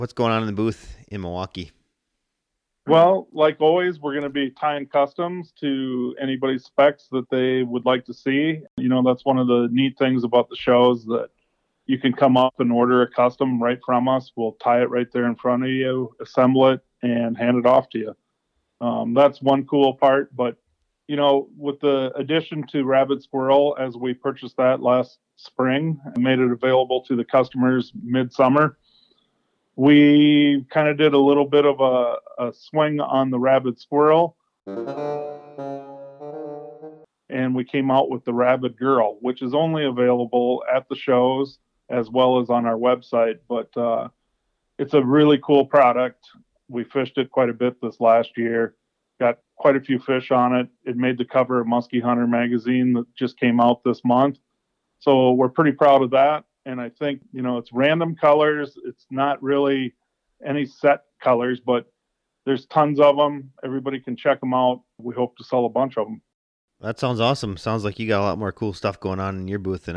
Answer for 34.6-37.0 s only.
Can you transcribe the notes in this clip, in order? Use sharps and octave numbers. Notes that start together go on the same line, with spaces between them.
G2
A#2
C#3
D3
C#3
D3
D#3
D3
D#3